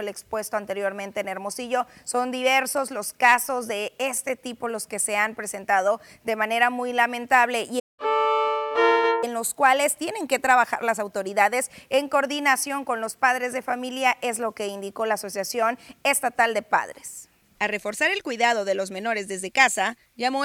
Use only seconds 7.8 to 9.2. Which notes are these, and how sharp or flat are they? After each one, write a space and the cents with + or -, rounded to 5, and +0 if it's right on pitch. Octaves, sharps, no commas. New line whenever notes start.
A4 +0 D5 +0
F4 -35 A#4 -25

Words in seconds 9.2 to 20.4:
en los cuales tienen que trabajar las autoridades en coordinación con los padres de familia, es lo que indicó la Asociación Estatal de Padres. A reforzar el cuidado de los menores desde casa, llamó